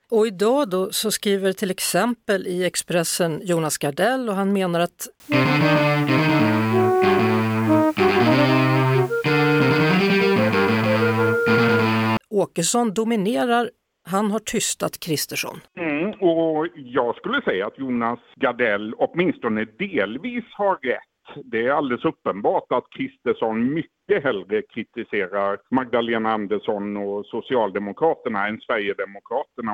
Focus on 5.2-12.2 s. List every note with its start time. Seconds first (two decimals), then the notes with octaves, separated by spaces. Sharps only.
5.29 C3 D4
5.45 D3 C4
5.61 D#3 D4
5.76 D3
6.08 C3 D#4
6.18 D#3
6.24 D3 D#4
6.39 A2
6.72 F#4
7.03 G2
7.19 A2
7.67 D#4
7.98 G2 F#4
8.09 G2
8.14 F#4
8.20 A#2
8.25 D#4
8.30 C3
8.36 D4
8.47 D#4
8.94 F#4
9.09 A#4
9.25 D3 A#4
9.61 C3
9.71 D3
9.80 D#3
9.89 F#3
9.99 G3
10.10 G3
10.21 G3 A#4
10.36 A2 C5
10.53 G2 A#4
10.68 A2
10.83 A2 C5
11.00 A#4
11.16 A#4
11.48 A2
11.58 A#2
11.69 A2
11.79 A2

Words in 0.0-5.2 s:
Och idag då så skriver till exempel i Expressen Jonas Gardell och han menar att